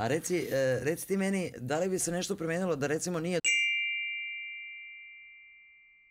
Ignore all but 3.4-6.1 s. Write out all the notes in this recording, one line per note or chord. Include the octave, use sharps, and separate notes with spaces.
C7 D7 F7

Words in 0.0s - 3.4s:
A reci, e, reci ti meni, da li bi se nešto promenilo da recimo nije